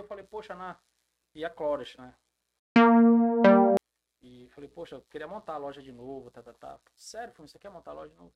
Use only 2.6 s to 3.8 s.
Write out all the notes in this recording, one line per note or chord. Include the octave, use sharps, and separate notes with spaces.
A#3
G3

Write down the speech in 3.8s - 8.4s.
E falei, poxa, eu queria montar a loja de novo, tá, tá, tá. Sério, Fumi, você quer montar a loja novo?